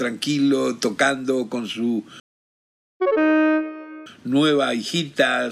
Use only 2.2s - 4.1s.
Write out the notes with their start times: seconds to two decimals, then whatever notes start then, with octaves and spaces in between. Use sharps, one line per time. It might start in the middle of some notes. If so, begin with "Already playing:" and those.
3.01 F#4
3.06 C#5
3.12 A4
3.17 D#4